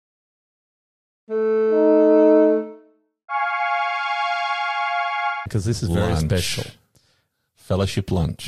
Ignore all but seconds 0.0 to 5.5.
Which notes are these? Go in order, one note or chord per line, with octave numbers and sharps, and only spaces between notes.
A3
D#4
F5 G#5 C#6